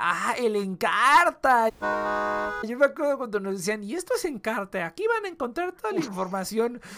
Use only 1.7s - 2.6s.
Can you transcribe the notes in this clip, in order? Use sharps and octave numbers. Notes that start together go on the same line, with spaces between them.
G#3 D#4 F#4 B4
A#4
G#4 B4